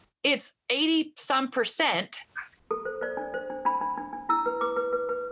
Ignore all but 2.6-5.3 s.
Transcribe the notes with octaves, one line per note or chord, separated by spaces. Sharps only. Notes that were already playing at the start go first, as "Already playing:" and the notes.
A4
C5
C5 D5
D4
C5
D4
D4 B5
D4
D4
D4
E4 E6
B4
B4 D6
B4
B4
B4